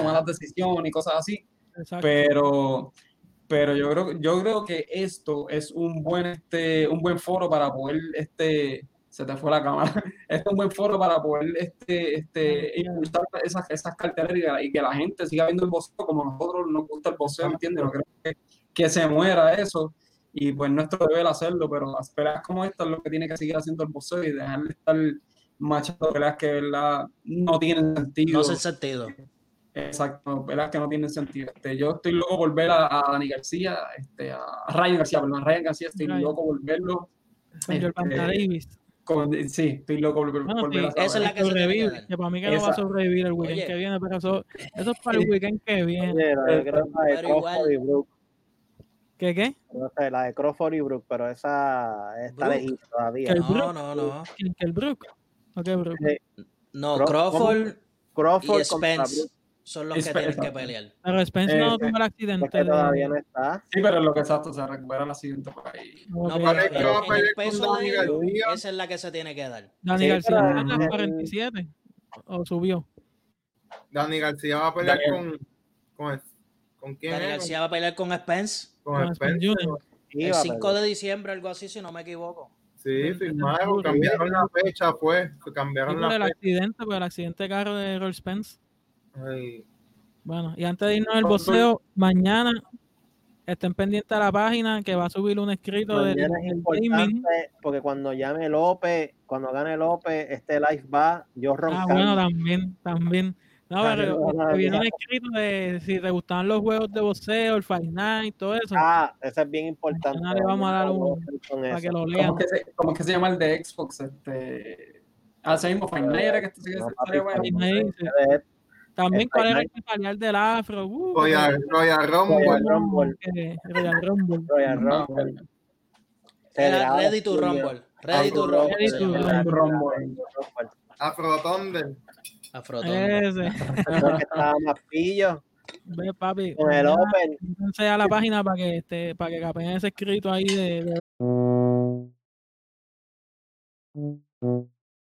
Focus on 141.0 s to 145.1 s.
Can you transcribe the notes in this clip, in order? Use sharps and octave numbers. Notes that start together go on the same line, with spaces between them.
B2
D3
B2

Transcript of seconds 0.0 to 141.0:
malas decisiones y cosas así, pero pero yo creo, yo creo que esto es un buen, este, un buen foro para poder, este, se te fue la cámara, es un buen foro para poder este, este, impulsar esas, esas carteras y que la gente siga viendo el boxeo como nosotros nos gusta el boxeo, ¿entiendes? No creo que, que se muera eso y pues nuestro deber hacerlo, pero las peleas como esta es lo que tiene que seguir haciendo el boxeo y dejar de estar machando peleas que ¿verdad? no tienen sentido. No hacen sentido. Exacto, ¿verdad? Que no tiene sentido. Este, yo estoy loco por ver a, a Dani García, este, a Ryan García, perdón, a Ryan García, estoy loco por verlo. Este, Davis. Sí, estoy loco por, bueno, por sí, ver a Esa es la que sobrevivir. Que para mí que no va a sobrevivir el weekend Oye. que viene, pero eso, eso es para el weekend que viene. Oye, la de Crawford y Brook. ¿Qué qué? No sé, la de Crawford y Brook, pero esa está lejos todavía. ¿El no, no, no. ¿El, el Brook? ¿O qué Brook? No, Crawford, Crawford y Spence son los que tienen que pelear. Pero Spence no tuvo el accidente. todavía no está. Sí, pero lo que exacto, se recupera el accidente por ahí. No, pero el peso de ellos, esa es la que se tiene que dar. Dani García en las 47 o subió. Dani García va a pelear con, con, con quién. Dani García va a pelear con Spence. Con, Spence. El 5 de diciembre, algo así, si no me equivoco. Sí, firmaron, cambiaron la fecha, pues. Cambiaron la el fecha. accidente, pues el accidente de carro de Earl Spence. Bueno, y antes de irnos al boxeo, mañana estén pendientes a la página que va a subir un escrito de porque cuando llame López, cuando gane López, este live va, yo roncando. Ah, bueno, también, también. No, pero viene un escrito de si te gustaban los juegos de boxeo, el Fight Night, todo eso. Ah, eso es bien importante. Mañana le vamos a dar un para que lo lean. ¿Cómo que, se, ¿Cómo que se llama el de Xbox? Este... Ah, ese mismo Fight Night era que esto sigue no, también cuál era el especial del afro. Uh, Royal, Royal Rumble. Royal Rumble. Royal Rumble. Royal Rumble. Era Ready to Rumble. Ready to Rumble. Ready to Rumble. Afro Thunder. Afro Thunder. Ese. Estaba más pillo. Ve, papi. Con el Open. Entonces a la página para que este, para que capen ese escrito ahí de, de